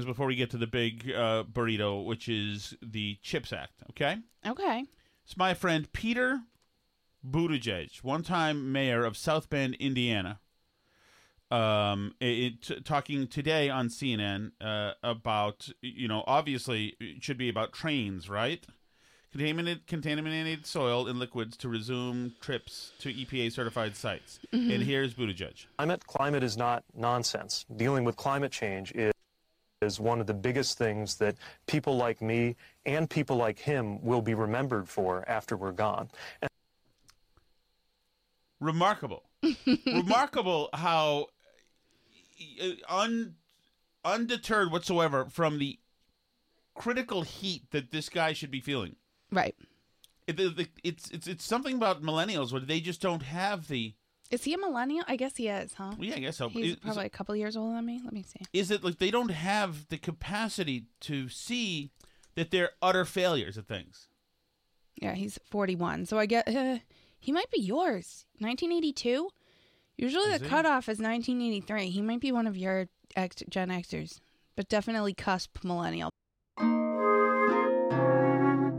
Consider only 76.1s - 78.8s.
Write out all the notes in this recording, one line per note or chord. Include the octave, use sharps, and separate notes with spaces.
A#3 D#4 C6
G#4 C5
C4 F4 A#4
C3 E3 C#4 F#4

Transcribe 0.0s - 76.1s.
before we get to the big uh, burrito, which is the Chips Act. Okay. Okay. It's my friend Peter Buttigieg, one-time mayor of South Bend, Indiana. Um, it, it- talking today on CNN uh, about you know obviously it should be about trains, right? Contaminated, contaminated soil and liquids to resume trips to EPA certified sites. Mhm. And here's Buttigieg. Climate, climate is not nonsense. Dealing with climate change is, is one of the biggest things that people like me and people like him will be remembered for after we're gone. And remarkable remarkable how uh, un, undeterred whatsoever from the critical heat that this guy should be feeling Right. it, it- it's it's it's something about millennials where they just don't have the Is he a millennial? I guess he is, huh? Well, yeah, I guess so. He's Is- probably a couple years older than me. Let me see. is it like they don't have the capacity to see that they're utter failures at things Yeah, he's 41. So I get uh, he might be yours. 1982. Usually Is the he? cutoff is 1983. He might be one of your X, Gen Xers, but definitely cusp millennial.